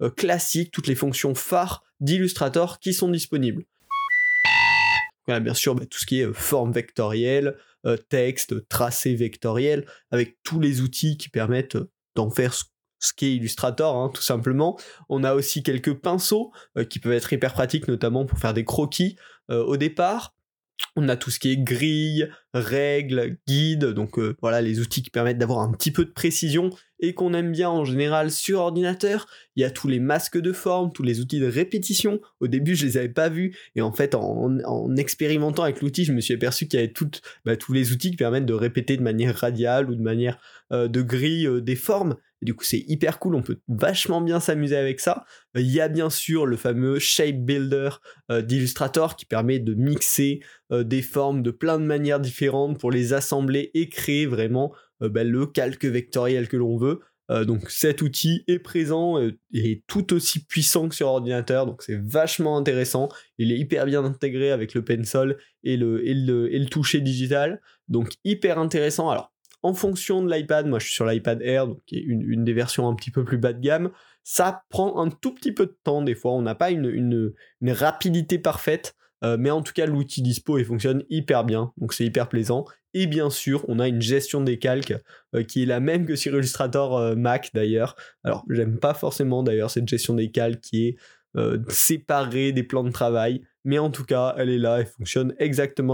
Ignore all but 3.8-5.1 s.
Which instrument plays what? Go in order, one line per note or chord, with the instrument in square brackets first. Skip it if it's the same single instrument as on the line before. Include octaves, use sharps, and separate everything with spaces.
[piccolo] C#6
B6
[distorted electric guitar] A5 A#5